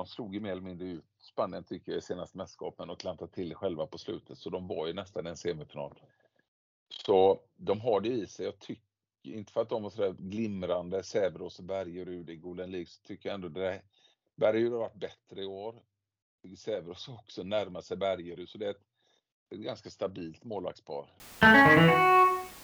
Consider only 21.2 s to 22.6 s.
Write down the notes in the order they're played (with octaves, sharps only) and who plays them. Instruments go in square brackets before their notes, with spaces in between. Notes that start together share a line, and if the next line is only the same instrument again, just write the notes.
[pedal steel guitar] A3
C#4
D#3
E3
F#4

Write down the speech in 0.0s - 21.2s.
De slog ju mer eller mindre ut Spanien tycker jag i senaste mästerskapen och klantade till själva på slutet, så de var ju nästan en semifinal. Så de har det i sig. Jag tycker inte för att de var sådär glimrande, Säverås, Bergerud i Golden League, så tycker jag ändå det Bergerud har varit bättre i år. Säverås också närmar sig Bergerud, så det är ett, ett ganska stabilt målvaktspar.